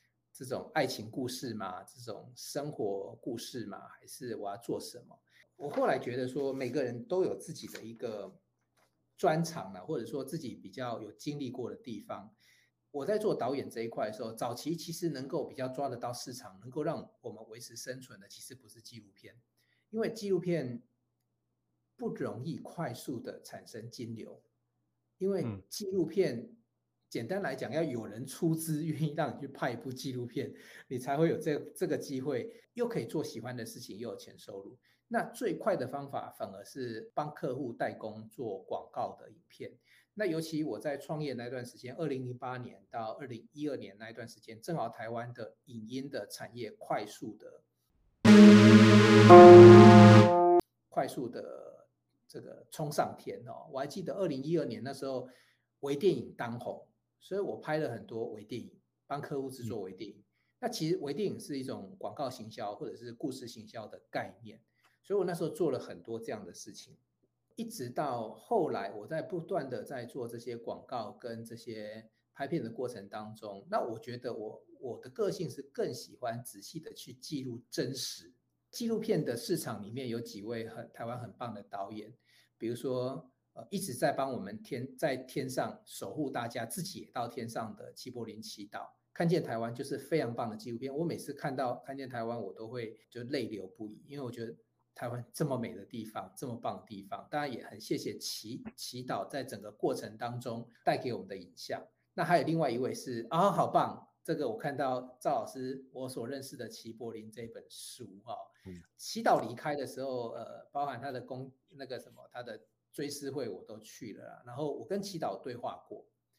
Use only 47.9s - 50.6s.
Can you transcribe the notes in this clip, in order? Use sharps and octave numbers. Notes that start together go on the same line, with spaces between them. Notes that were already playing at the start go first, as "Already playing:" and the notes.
A2 G#3
F3